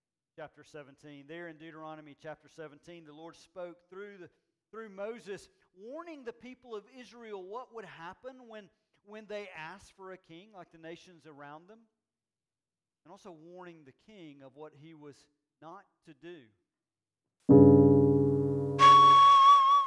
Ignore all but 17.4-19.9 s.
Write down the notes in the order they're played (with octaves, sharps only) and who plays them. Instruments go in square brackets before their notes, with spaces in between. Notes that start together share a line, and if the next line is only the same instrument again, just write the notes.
[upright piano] G2 C#3
[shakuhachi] C#6